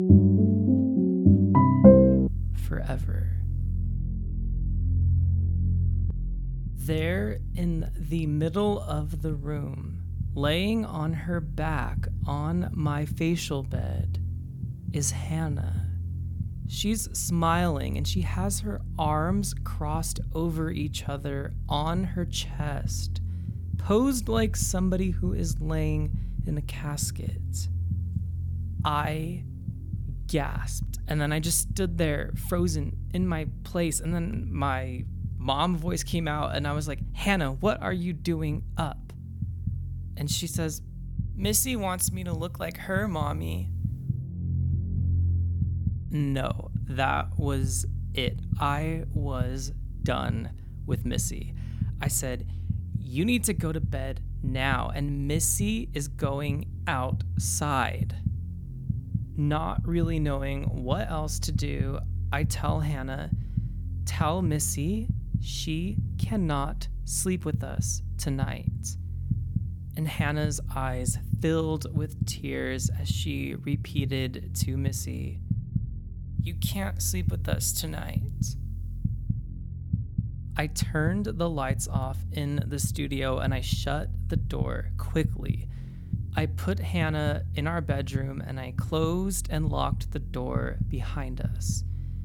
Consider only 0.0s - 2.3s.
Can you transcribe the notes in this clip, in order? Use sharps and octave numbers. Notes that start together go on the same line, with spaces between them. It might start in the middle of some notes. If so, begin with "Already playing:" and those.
Already playing: F#3
G2
A3
C4
F#3
G2
C3 B5
C2 C5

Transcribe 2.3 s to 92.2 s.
forever. There in the middle of the room, laying on her back on my facial bed, is Hannah. She's smiling and she has her arms crossed over each other on her chest, posed like somebody who is laying in a casket. I gasped and then I just stood there frozen in my place and then my mom voice came out and I was like, Hannah, what are you doing up? And she says, Missy wants me to look like her mommy. No, that was it. I was done with Missy. I said, You need to go to bed now. And Missy is going outside. Not really knowing what else to do, I tell Hannah, Tell Missy she cannot sleep with us tonight. And Hannah's eyes filled with tears as she repeated to Missy, You can't sleep with us tonight. I turned the lights off in the studio and I shut the door quickly. I put Hannah in our bedroom and I closed and locked the door behind us.